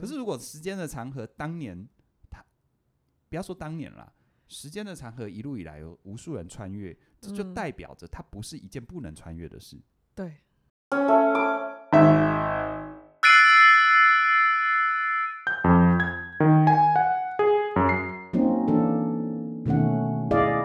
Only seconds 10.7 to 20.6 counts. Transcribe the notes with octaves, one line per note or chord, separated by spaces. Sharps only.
C#4
A3
D6
G#1 E5
E6 F#6 A6 C7 D7 D#7
G6
F2
G#6
D#3
G#5
F#5
G#4
F#2
C7
F#3 A#3 C4 C#4 D#4
E3 A#3 D4 A4
B2 D#3 A3 C#4 F#5
E4 G#4 D5 D#5 F5